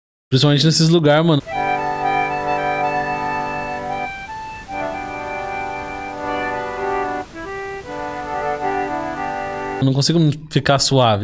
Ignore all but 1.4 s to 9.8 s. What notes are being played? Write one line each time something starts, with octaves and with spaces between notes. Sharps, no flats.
E5
D3 G3 B3 G5
A5
G5
A5
A5
G5
A5
G5
A5
B2 G3 B3 D4 G5
E5
G5
D5
B4
G4
E4
G4
D3 B3 D4 B4
A4
G4
A4
G4
E4
G4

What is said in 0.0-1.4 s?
Principalmente nesses lugares, mano.